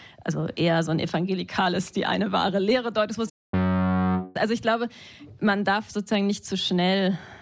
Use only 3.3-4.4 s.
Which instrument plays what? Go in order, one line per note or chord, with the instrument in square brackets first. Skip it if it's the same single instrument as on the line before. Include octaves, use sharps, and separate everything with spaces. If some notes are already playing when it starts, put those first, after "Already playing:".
[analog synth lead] F#2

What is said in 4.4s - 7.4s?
Also ich glaube, man darf sozusagen nicht zu schnell